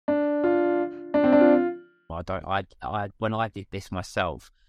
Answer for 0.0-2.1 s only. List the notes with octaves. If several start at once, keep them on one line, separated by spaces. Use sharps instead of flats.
D4
F4
D4
C4
D4
F4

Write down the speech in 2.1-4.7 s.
I don't. I. I. When I did this myself,